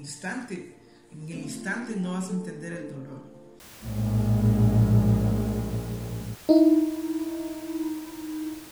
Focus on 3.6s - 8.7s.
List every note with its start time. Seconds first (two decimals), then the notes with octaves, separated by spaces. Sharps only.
3.83 A#1 A2 G#3
6.49 D#4 E4